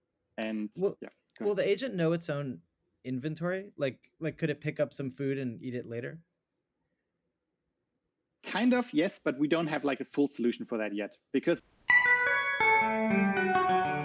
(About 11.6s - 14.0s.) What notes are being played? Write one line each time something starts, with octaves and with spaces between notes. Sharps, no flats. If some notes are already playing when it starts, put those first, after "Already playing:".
B5
B4
C#5
A4
A3
G3
F#4
F#4
F#3
D3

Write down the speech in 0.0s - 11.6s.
And will, yeah. Will the agent know its own inventory? Like like could it pick up some food and eat it later? Kind of, yes, but we don't have like a full solution for that yet because